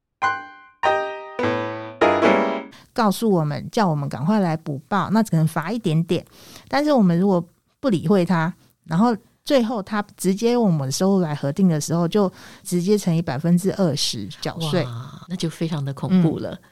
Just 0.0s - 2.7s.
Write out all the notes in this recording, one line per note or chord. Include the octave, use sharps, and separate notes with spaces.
G5 C6 F#6
G4 D#5 G5 A#5
A2 B3
G2 E4 F4 G#4 A#4 D#5
G3 G#3 A#3 B3 C#4 E4